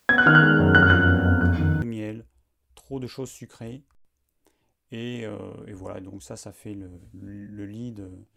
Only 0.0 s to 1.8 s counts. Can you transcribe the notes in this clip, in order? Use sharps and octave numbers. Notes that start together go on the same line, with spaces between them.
B3 G#6
F#6
D#3 F6
F#6
G#3
F#2
F2 F#6
F6
F3 F#6
B3
F2
F2 F#6
D#3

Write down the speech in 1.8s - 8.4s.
miel, trop de choses sucrées. Et, euh, voilà, donc ça, ça fait le, lit